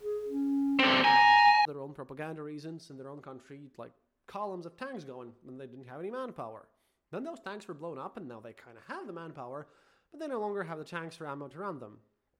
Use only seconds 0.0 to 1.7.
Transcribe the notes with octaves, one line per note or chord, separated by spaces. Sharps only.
G#4
C#4
D3 C4
G#5 A#5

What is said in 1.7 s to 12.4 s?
their own propaganda reasons, in their own country, like columns of tanks going when they didn't have any manpower. Then those tanks were blown up, and now they kind of have the manpower, but they no longer have the tanks or ammo to run them.